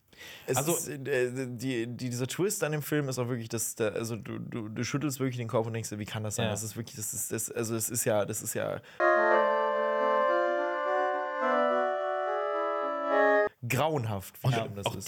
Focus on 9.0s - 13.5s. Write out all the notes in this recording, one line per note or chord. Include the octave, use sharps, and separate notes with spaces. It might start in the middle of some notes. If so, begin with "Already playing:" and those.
Already playing: F4 C#5 D#5
A3
C5 D5
A3
A3
C4
F4
D4
F#4
D4
B3 D5 E5
F#4
F#4
G#4
E4
C#4
G#4 C#5 D#5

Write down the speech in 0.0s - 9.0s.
Es Also- ist, äh, die, die, dieser Twist an dem Film ist auch wirklich, dass der, also du, du, du schüttelst wirklich den Kopf und denkst, wie kann das sein? Ja. Das ist wirklich, das ist, das, also es ist ja, das ist ja